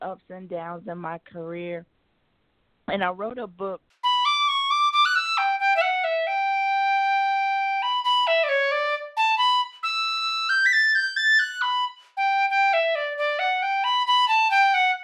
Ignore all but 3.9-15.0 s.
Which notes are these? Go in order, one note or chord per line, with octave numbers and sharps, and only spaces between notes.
B5
D6
C#6
D6
D6
F#6
E6
G5
G5
E5
F#5
E5
G5
B5
B5
E5
D5
C#5
D5
A5
B5
E6
G6
B6
A6
G6
A6
F#6
B5
G5
G5
E5
D5
D5
F#5
G5
B5
B5
A5
G5
F#5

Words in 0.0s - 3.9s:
ups and downs in my career. And I wrote a book